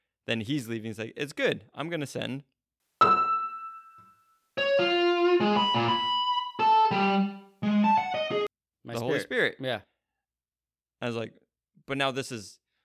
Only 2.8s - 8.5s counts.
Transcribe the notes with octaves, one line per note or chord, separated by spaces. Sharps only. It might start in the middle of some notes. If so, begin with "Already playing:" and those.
E6
C#5
F4
G#3
B5
A#2
B5
A4
G3
G#3
A5
F#5
D#5
G#4